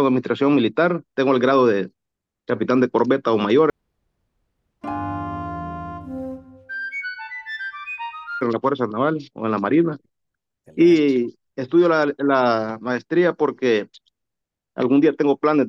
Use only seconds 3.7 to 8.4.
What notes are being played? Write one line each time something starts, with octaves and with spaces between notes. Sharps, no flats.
G1 E2 G2 D4 F4 G#5
C4
G6
C#7
F#6
A5
B6
A6
G6
D6
D#7
A#5
D#6
F6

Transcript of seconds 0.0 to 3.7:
en Administración Militar. Tengo el grado de capitán de corbeta o mayor